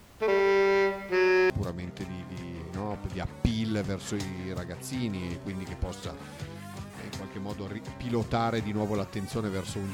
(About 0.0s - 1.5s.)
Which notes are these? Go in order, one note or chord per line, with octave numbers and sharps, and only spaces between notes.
A3
G3
F#3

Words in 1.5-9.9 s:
puramente di, di, no, di appeal verso i ragazzini e quindi che possa in in qualche modo pilotare di nuovo l'attenzione verso un